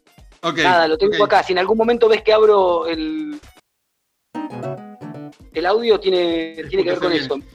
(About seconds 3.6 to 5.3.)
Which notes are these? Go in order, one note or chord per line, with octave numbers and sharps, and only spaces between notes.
G#3 C4 D4 D#4
F2 B2 G#3 G#5
A2 C#3 F#4 E5
G#3
D3 E3 F#3 A3
D3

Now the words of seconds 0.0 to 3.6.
Nada. Lo tengo acá. Si en algún momento ves que abro el,